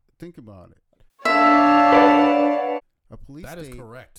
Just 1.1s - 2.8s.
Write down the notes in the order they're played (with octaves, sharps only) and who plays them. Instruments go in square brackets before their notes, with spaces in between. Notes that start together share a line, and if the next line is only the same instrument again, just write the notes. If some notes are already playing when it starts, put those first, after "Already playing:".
[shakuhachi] D4 [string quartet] C#5 F5 A5 [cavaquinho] E5
[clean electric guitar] B4 D5 F#5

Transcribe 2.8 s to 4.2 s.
A police state That is state correct.